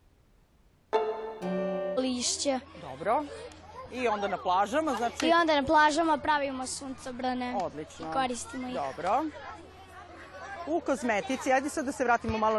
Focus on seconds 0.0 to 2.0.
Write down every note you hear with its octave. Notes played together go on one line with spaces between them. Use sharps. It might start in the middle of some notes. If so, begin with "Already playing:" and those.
A3 A4 F5
F#3 C4 D4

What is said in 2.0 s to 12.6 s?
lišće. Dobro. I onda na plažama, znači... I onda na plažama pravimo suncobrane. Odlično. I koristimo ih. Dobro. U kozmetici, ajde sad da se vratimo malo